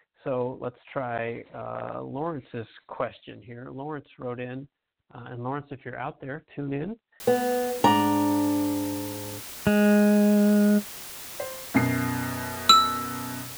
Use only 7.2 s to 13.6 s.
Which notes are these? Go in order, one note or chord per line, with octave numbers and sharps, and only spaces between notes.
B3
G#2 D4 A#5
G#3
C5
F#2 B2 C7
E6